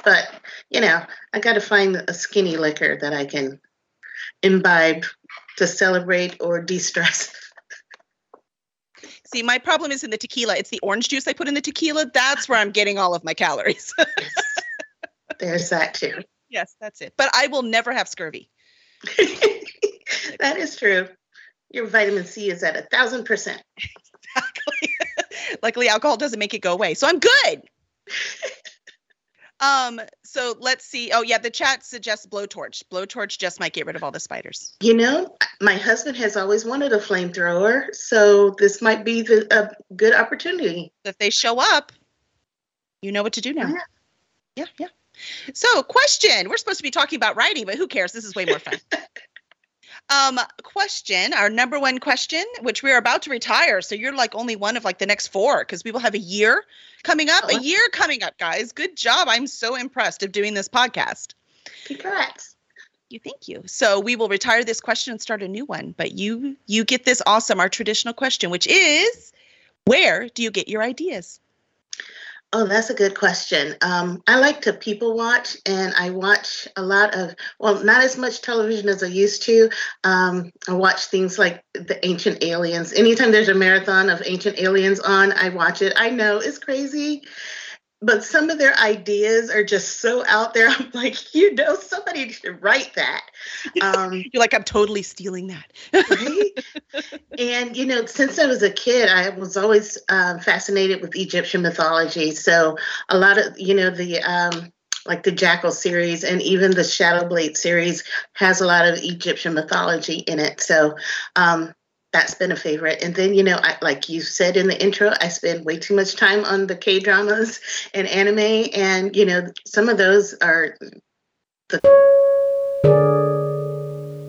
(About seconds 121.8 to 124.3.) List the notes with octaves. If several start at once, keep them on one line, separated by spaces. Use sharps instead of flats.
C#5
D3 G#4 A#4 D5